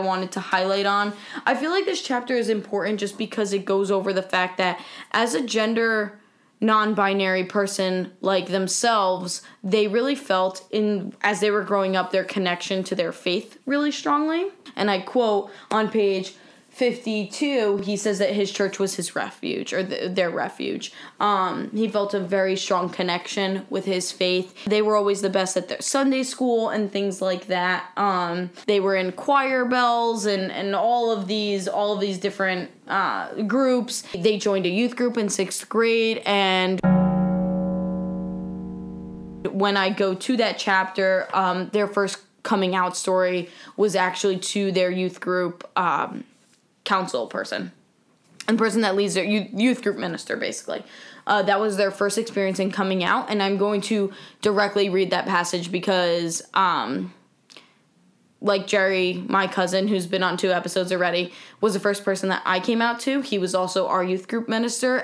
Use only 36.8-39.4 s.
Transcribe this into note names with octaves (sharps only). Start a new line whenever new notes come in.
D#2 F#3 C#5 D#5 F6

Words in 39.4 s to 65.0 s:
when i go to that chapter um, their first coming out story was actually to their youth group um, council person and person that leads their youth group minister basically. Uh, that was their first experience in coming out and i'm going to directly read that passage because um, like jerry my cousin who's been on two episodes already was the first person that i came out to. He was also our youth group minister